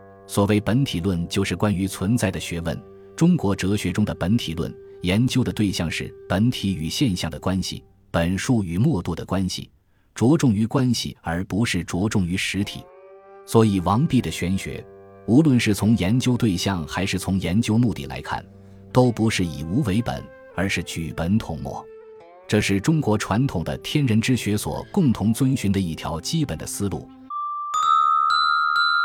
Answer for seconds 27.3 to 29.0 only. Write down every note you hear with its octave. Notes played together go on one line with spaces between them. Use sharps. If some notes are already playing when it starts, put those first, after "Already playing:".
Already playing: D6
D#6
E6
F6
F6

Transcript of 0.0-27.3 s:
所谓本体论就是关于存在的学问。中国哲学中的本体论研究的对象是本体与现象的关系，本数与末度的关系，着重于关系而不是着重于实体。所以，王弼的玄学，无论是从研究对象还是从研究目的来看。都不是以无为本，而是举本统末，这是中国传统的天人之学所共同遵循的一条基本的思路。